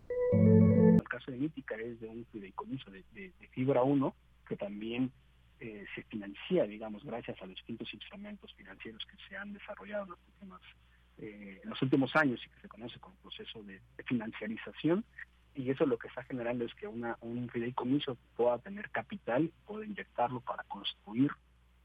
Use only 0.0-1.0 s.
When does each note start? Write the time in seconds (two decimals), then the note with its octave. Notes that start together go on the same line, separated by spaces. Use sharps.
0.10 B4
0.32 G#2 F3 A3 C#5
0.46 A4
0.61 C#5
0.70 B4
0.76 F3 A3 A4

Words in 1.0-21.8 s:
El caso de Mítica es de un fideicomiso de, de, Fibra 1, que también eh, se financia, digamos, gracias a los distintos instrumentos financieros que se han desarrollado en los últimos, eh, en los últimos años y que se conoce como proceso de, financiarización. Y eso lo que está generando es que una, un fideicomiso pueda tener capital, pueda inyectarlo para construir